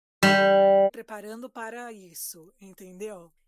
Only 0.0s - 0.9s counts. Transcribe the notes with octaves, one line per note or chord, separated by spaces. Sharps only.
G3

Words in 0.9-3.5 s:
preparando para isso, entendeu?